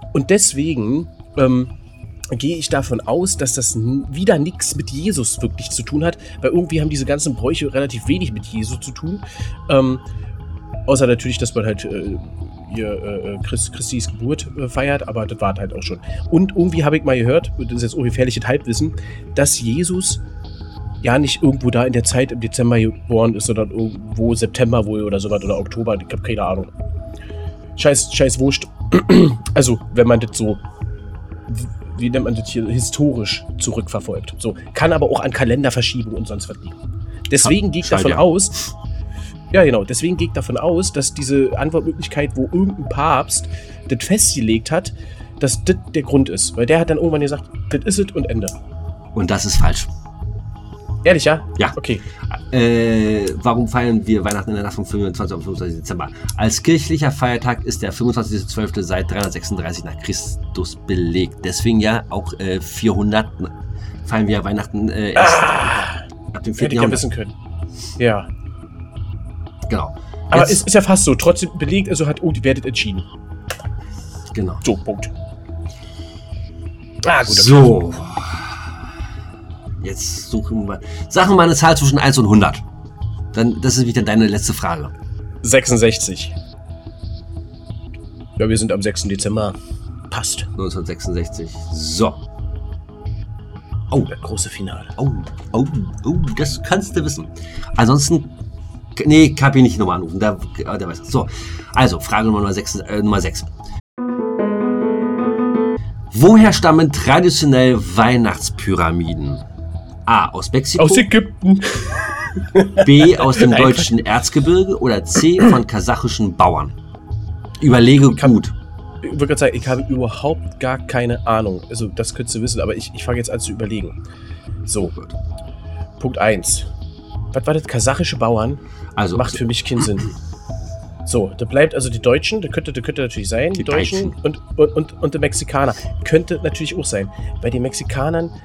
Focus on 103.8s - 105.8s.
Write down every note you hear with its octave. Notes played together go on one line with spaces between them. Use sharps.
B3
B3
A3
G#3
B3
A3
B3
B3
A3
B3
A3